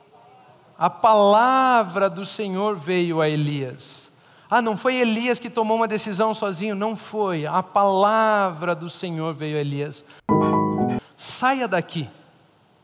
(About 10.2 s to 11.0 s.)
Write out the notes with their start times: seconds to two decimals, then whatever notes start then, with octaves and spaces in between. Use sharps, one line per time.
10.29 G#2 D#3 F#3 B5
10.41 C#6
10.53 B5
10.78 B2 G#3 F#5